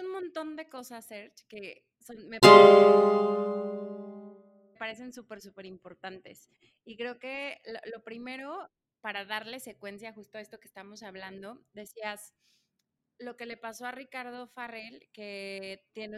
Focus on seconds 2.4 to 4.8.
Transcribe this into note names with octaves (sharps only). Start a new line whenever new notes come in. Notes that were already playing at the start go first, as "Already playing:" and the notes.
G3 G#3 F5 C6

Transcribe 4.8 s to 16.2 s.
parecen súper, súper importantes. Y creo que lo primero, para darle secuencia justo a esto que estamos hablando, decías lo que le pasó a Ricardo Farrell, que tiene